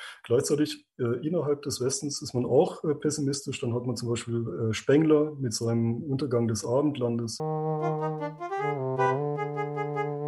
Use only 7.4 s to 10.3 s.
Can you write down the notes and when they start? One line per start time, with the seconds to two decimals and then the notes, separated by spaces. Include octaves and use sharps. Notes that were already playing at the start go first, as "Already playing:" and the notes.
Already playing: D#3
7.81 F4
8.01 D#4
8.20 D4
8.40 F4
8.51 G4
8.59 D3 G#4
8.78 C3
8.97 C3 G4 B4
9.08 C3
9.18 D3
9.37 D3 G#4
9.56 G#4
9.76 G#4
9.96 G#4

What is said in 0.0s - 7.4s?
Gleichzeitig äh, innerhalb des Westens ist man auch äh, pessimistisch. Dann hat man zum Beispiel äh, Spengler mit seinem Untergang des Abendlandes.